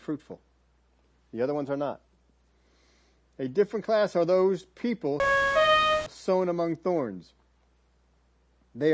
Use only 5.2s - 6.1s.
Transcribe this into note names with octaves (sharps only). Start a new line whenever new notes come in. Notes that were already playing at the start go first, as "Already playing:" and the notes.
Already playing: C#5
D#5